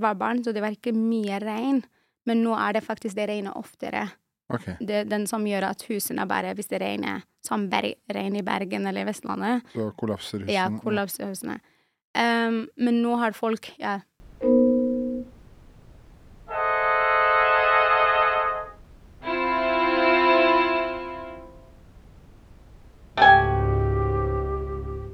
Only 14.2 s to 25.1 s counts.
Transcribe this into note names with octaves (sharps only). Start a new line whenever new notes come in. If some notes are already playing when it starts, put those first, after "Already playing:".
A#3 B3 D#4 A#4 C5
G#4 A4 C5 D#5 E5 F#5
C4 E4 F4
C#2 G#2 A3 F#4 G4 G5 G#5